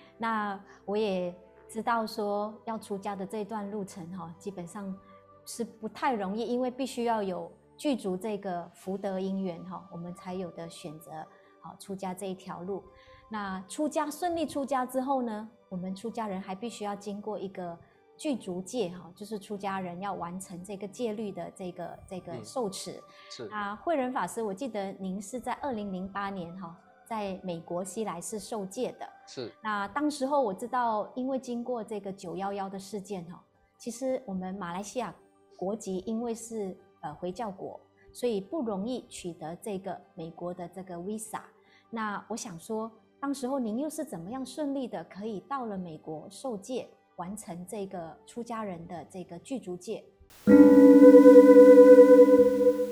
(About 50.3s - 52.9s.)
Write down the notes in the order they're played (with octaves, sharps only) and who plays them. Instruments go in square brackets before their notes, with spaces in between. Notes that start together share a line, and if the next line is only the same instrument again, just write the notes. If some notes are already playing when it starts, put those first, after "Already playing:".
[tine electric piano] G#3 C#4 D4 [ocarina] B4